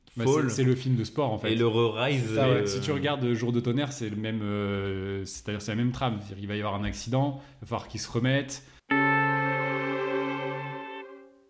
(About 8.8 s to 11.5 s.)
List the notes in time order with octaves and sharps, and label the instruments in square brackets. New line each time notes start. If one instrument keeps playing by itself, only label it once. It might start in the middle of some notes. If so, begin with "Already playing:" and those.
[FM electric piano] C#3 [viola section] C#4 G4 C5 [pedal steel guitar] A4